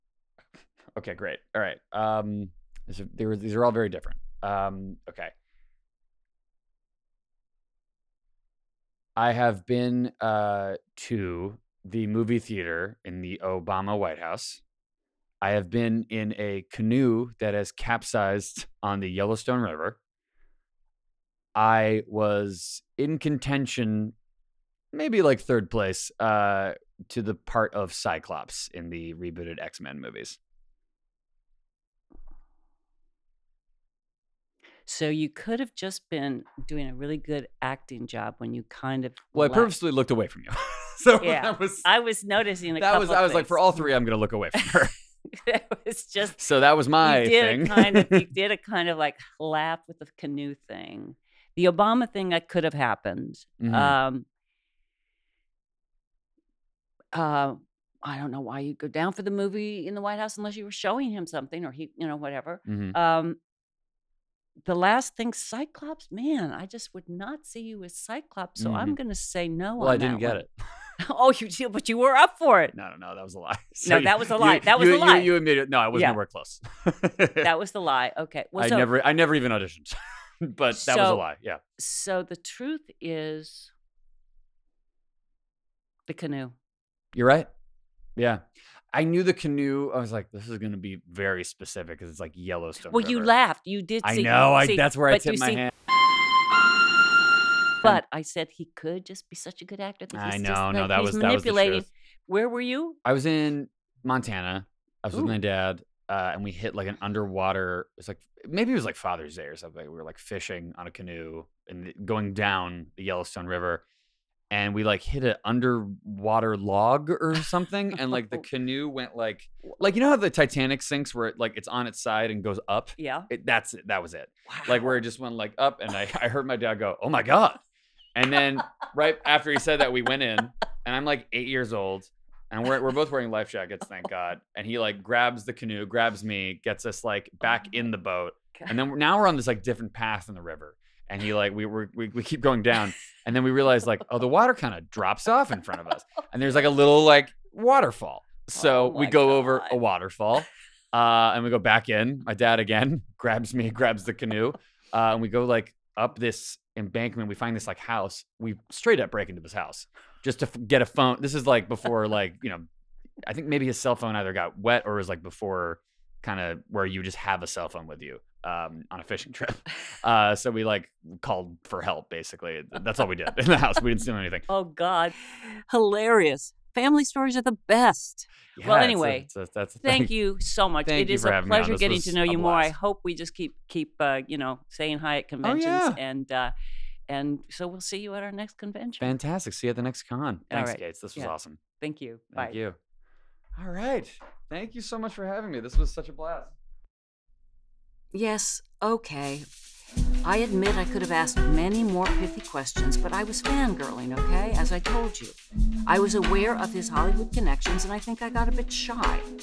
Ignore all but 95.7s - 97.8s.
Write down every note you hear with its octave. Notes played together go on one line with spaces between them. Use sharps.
C6
F6